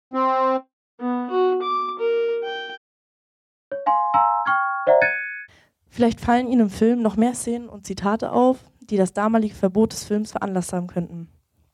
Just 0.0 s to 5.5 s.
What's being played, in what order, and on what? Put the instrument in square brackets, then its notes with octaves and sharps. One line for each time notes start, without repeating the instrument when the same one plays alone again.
[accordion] C4
[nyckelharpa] B3
F#4
D6
A#4
G5
[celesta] C#5
F5 G#5 C6
F5 G#5 A#5 C6 E6
G5 C#6 F6 G#6
C5 D5 E5 F#5 A#5
F#6 G#6 A6 C#7 D#7